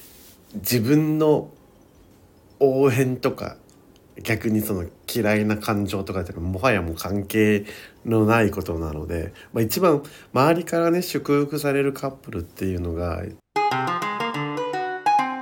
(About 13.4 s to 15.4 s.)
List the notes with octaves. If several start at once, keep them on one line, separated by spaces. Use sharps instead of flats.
G#4
C3
F3
G#3
A#3
D3
B4
F#4
G#5
C4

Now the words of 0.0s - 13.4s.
自分の応援とか逆にその嫌いな感情とかっていうのはもはやもう関係のないことなので、まあ、一番周りからね祝福されるカップルっていうのが